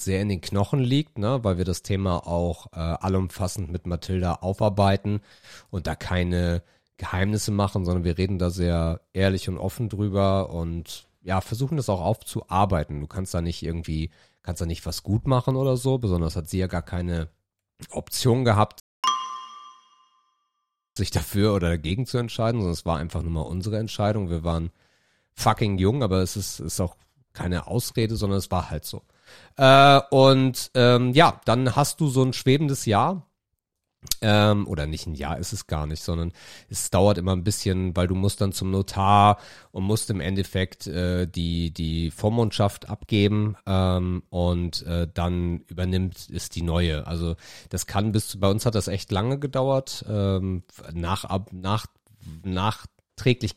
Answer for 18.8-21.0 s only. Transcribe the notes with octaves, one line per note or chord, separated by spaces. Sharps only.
C6 D6